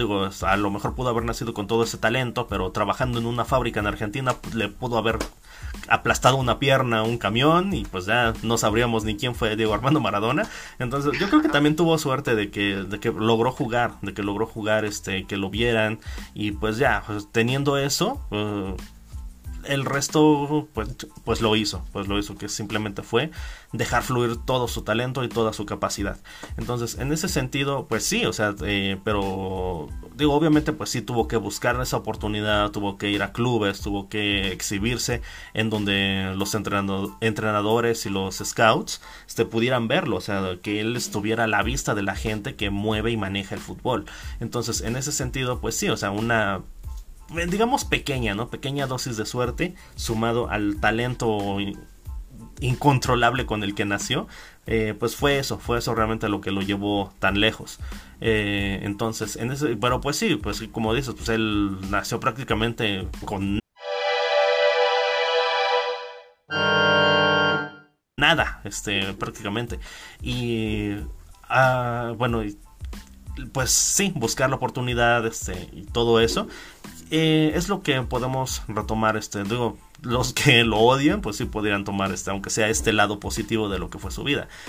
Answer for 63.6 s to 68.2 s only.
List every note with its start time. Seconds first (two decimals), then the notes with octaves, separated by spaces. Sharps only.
63.74 B4 D5 E5 G5 G#5 B5
66.51 G2 D3 D#3 F6 G6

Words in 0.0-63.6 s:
Digo, a lo mejor pudo haber nacido con todo ese talento, pero trabajando en una fábrica en Argentina le pudo haber aplastado una pierna un camión y pues ya no sabríamos ni quién fue Diego Armando Maradona. Entonces yo creo que también tuvo suerte de que, de que logró jugar, de que logró jugar, este, que lo vieran y pues ya, pues, teniendo eso, uh, el resto pues, pues lo hizo, pues lo hizo, que simplemente fue dejar fluir todo su talento y toda su capacidad. Entonces, en ese sentido, pues sí, o sea, eh, pero digo, obviamente pues sí tuvo que buscar esa oportunidad, tuvo que ir a clubes, tuvo que exhibirse en donde los entrenadores y los scouts este, pudieran verlo, o sea, que él estuviera a la vista de la gente que mueve y maneja el fútbol. Entonces, en ese sentido, pues sí, o sea, una digamos pequeña, ¿no? Pequeña dosis de suerte sumado al talento incontrolable con el que nació, eh, pues fue eso, fue eso realmente lo que lo llevó tan lejos. Eh, entonces, en ese, pero pues sí, pues como dices, pues él nació prácticamente con